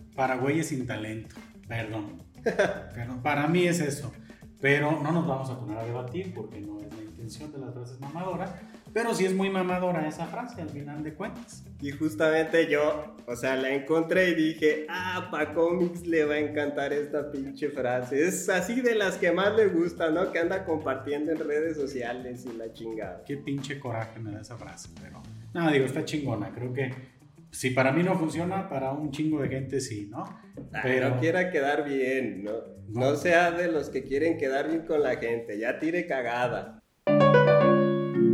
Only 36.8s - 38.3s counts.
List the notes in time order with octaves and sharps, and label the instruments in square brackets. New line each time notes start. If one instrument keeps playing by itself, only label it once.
[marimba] D3 G#3 D4 [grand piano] D5
[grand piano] C#5
B4
D5
[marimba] G#3 C#4 F4 [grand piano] C#5
[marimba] B2 F#3 A3 C#4 F4